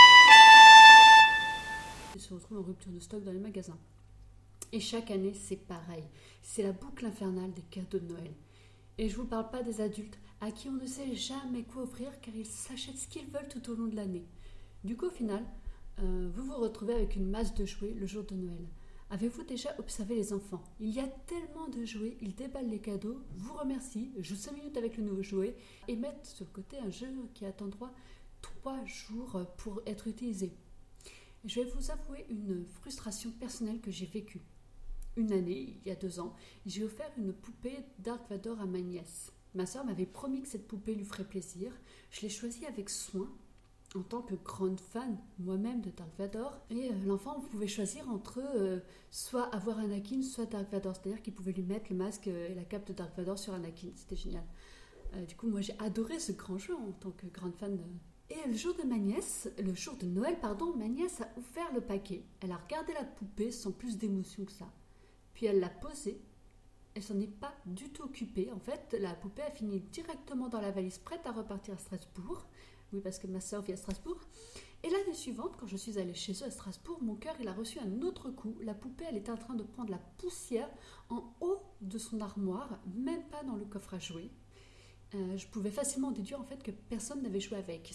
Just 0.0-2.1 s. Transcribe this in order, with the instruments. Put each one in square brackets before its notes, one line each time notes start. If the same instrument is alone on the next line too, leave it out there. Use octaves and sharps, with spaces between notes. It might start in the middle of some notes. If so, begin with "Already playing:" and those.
Already playing: [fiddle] B5
A5